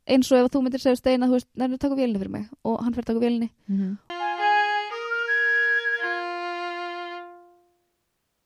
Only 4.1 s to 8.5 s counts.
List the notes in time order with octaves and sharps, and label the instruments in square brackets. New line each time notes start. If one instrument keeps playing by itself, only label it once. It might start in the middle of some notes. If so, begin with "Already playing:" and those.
Already playing: [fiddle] F4
[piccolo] G#5
[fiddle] G#4 [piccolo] G#5
[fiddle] A#4 [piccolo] D#6
[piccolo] F6
G#6
[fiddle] F4